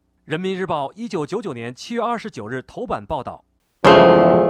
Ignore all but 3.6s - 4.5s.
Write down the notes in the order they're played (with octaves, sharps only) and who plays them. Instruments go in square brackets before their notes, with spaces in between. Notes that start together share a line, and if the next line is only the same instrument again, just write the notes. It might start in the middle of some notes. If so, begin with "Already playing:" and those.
[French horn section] E2 F3 [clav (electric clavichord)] G2 C#3 C5 [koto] G#3 A3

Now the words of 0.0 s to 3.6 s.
《人民日报》一九九九年七月二十九日头版报道，